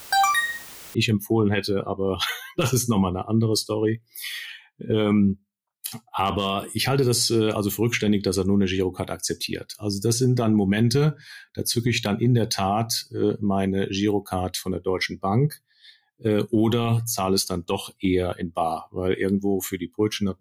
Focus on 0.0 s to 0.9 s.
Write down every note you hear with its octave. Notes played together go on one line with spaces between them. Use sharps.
G5
D6
A#6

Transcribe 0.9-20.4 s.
ich empfohlen hätte. Aber das ist nochmal eine andere Story. Ähm, aber ich halte das äh, also für rückständig, dass er nur eine Girocard akzeptiert. Also das sind dann Momente, da zücke ich dann in der Tat meine Girocard von der Deutschen Bank äh, oder zahle es dann doch eher in Bar, weil irgendwo für die Brötchen hat